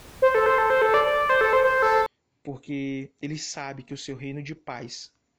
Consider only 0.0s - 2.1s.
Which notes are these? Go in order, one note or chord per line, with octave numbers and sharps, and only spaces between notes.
C5
A4
C5
A4
C5
A4
D5
C5
A4
C5
C5
A4